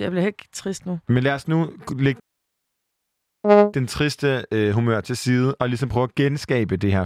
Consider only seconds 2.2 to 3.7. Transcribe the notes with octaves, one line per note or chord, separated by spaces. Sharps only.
G#3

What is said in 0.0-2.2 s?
jeg bliver helt trist nu. Men lad os nu lægge